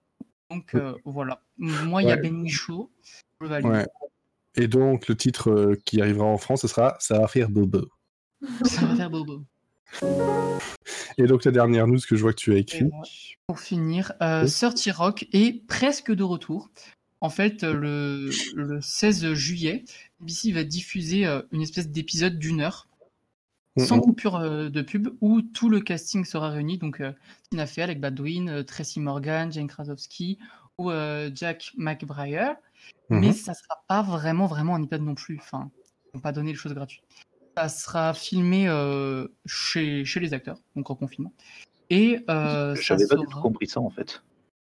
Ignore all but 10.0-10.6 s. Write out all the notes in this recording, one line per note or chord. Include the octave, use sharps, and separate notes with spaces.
F#2 C#3 F#3 C#5
A#4
G#4
A#4